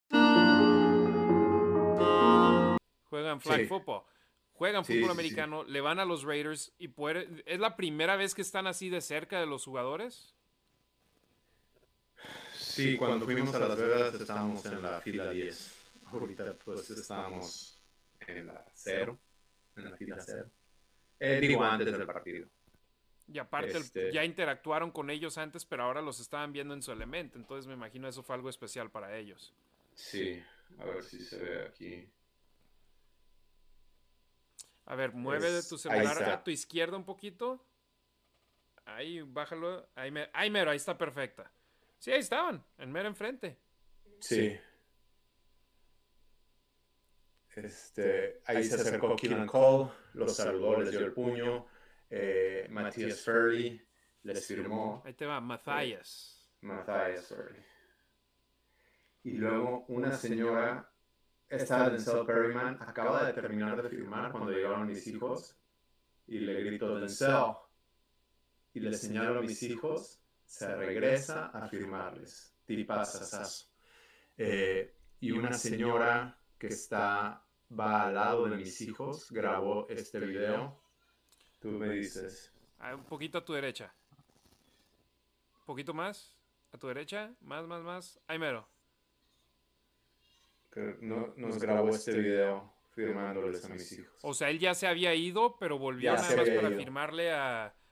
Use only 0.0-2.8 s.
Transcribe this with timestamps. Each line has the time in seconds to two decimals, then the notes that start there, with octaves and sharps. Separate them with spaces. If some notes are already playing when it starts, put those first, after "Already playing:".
0.13 A#3 D4
0.36 F3
0.59 G#4
0.82 G#4
1.06 G#4
1.29 F3
1.52 G#4
1.75 D#4
1.98 F3 G#4
2.21 A#3
2.45 A#3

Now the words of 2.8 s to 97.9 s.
juegan flag football juegan fútbol americano, le van a los Raiders y puede, ¿es la primera vez que están así de cerca de los jugadores? Sí, cuando fuimos a Las Vegas estábamos en la fila 10. Ahorita pues estábamos en la 0, en la fila 0. Eh, digo, antes del partido. Y aparte este ya interactuaron con ellos antes, pero ahora los estaban viendo en su elemento. Entonces me imagino eso fue algo especial para ellos. Sí, a ver si se ve aquí. A ver, mueve de tu celular a tu izquierda un poquito. Ahí, bájalo. Ahí, ahí mero, ahí está perfecta. Sí, ahí estaban, en mero enfrente. Sí. Este, ahí se acercó Keenan Cole, los saludó, les dio el puño. Eh, Matías Furley les firmó. Ahí te va, Matthias. Matthias Furley. Y luego una señora esta Denzel Perryman acaba de terminar de filmar cuando llegaron mis hijos y le grito Denzel y le señalo a mis hijos, se regresa a firmarles. Tipazazazo. Eh, y una señora que está, va al lado de mis hijos, grabó este video. Tú me dices. Ah, un poquito a tu derecha. Un poquito más. A tu derecha. Más, más, más. Ahí mero que no, nos grabó este video firmándoles a mis hijos. O sea, él ya se había ido, pero volvió nada más para firmarle a,